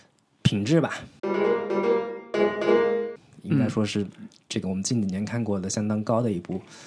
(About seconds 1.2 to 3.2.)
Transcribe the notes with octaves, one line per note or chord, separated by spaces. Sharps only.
G3
G#3
A#3
G3
A#3
G#3
G#3
A#3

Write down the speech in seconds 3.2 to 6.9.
应该说是这个我们近几年看过的相当高的一部